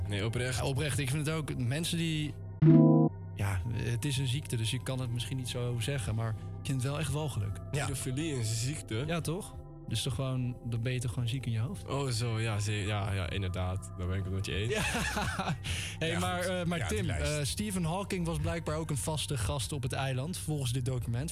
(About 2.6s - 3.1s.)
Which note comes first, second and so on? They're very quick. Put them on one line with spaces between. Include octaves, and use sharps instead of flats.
D#3 E4 C4 A#3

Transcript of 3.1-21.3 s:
Ja, het is een ziekte, dus je kan het misschien niet zo zeggen, maar ik vind het wel echt walgelijk. Pedofilie is een ziekte. Ja, toch? Dus toch gewoon, dan ben je toch gewoon ziek in je hoofd? Oh, zo, ja, ja, ja inderdaad. Daar ben ik het met je eens. Hey, Ja, maar, eh, maar Ja, Tim, eh, Stephen Hawking was blijkbaar ook een vaste gast op het eiland, volgens dit document.